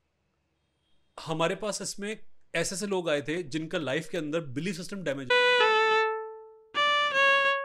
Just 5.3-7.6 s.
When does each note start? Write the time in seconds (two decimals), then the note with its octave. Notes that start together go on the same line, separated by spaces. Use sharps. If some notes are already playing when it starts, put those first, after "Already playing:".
Already playing: B4
5.60 A4
6.75 D5
7.13 C#5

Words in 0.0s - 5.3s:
हमारे पास इसमें ऐसे ऐसे लोग आए थे जिनका लाइफ के अंदर बिलीफ सिस्टम डैमेज